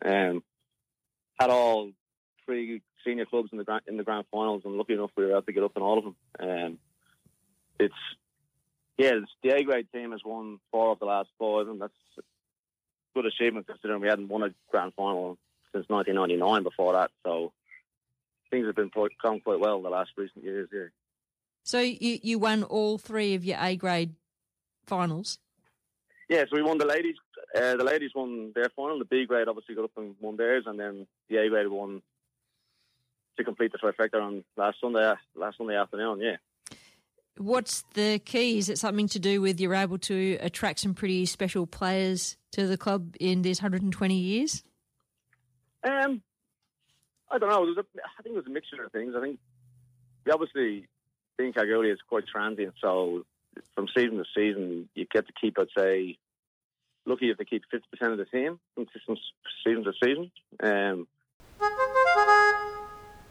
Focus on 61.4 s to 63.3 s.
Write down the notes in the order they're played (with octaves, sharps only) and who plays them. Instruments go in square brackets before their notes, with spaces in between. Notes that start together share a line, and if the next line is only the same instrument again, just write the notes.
[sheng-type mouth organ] G#4
C5
C5
F5
G#4
G#4